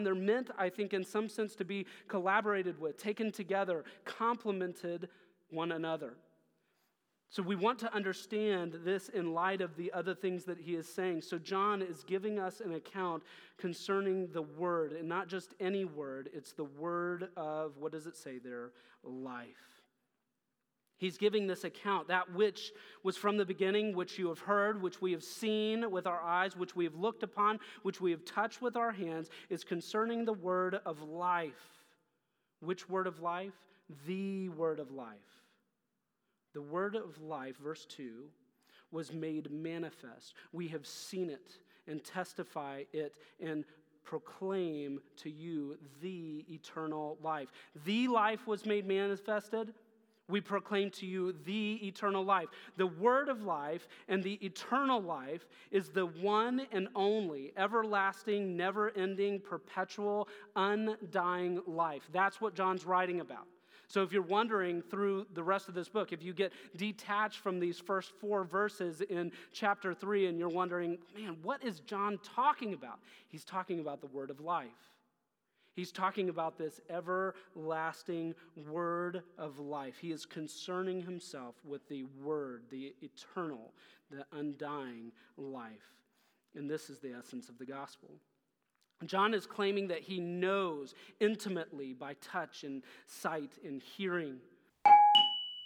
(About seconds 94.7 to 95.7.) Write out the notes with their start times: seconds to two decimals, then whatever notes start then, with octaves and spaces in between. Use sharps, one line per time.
94.85 G#5
95.15 F#7